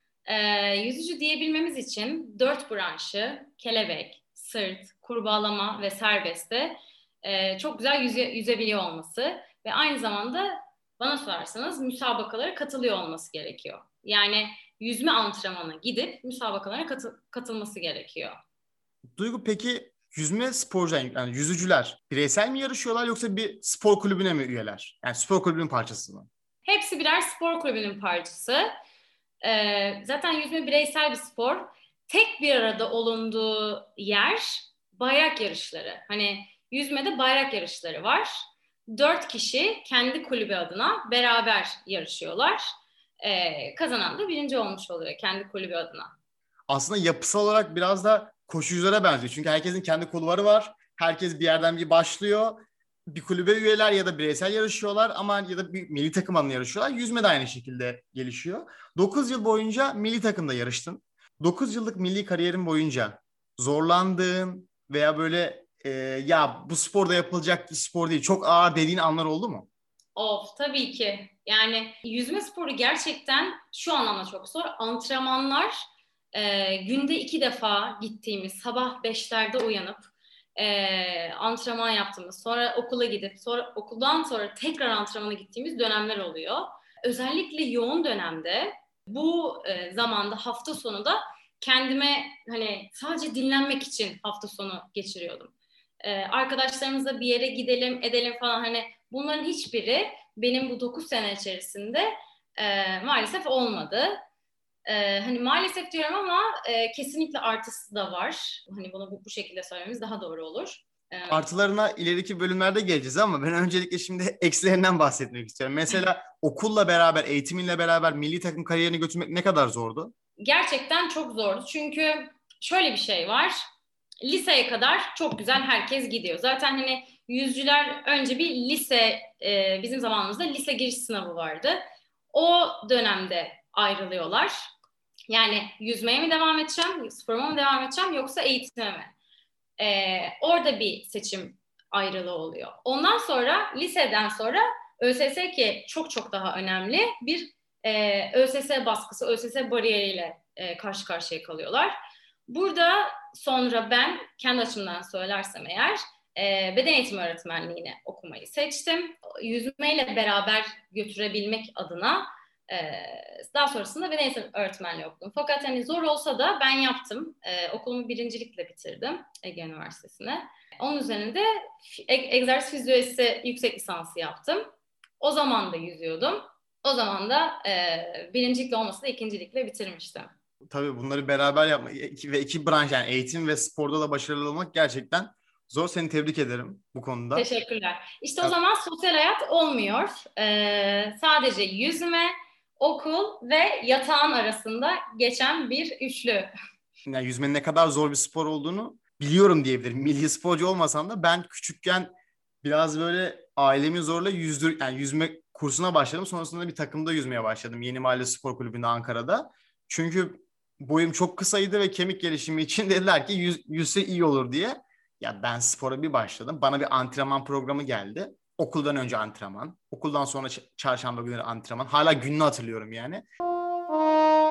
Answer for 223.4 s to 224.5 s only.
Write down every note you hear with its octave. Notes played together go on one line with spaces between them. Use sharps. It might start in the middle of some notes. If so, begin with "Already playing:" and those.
Already playing: F4
D#4